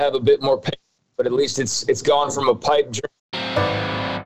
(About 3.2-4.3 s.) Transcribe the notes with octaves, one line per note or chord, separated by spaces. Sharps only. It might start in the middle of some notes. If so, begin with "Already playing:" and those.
F#3 C4
G#1 B4 D5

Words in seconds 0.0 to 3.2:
have a bit more patience. But at least it's it's gone from a pipe dream